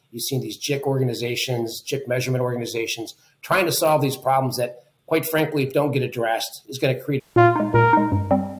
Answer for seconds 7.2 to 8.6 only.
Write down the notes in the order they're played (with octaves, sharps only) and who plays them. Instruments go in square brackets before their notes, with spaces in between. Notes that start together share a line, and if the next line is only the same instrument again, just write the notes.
[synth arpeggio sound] A#2 [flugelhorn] F4
[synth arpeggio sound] G#3 D#4
[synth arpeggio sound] A#2 [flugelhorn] A#4
[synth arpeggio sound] G#3 D#4
G2
G3 C4